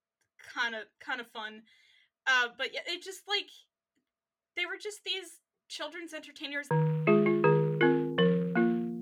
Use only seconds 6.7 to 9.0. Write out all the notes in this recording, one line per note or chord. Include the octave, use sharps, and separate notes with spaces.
D#3
G#3 F4 G#4
F4
D#3 G#4
C4 F4 A#4
F3 A#4
A#3 F4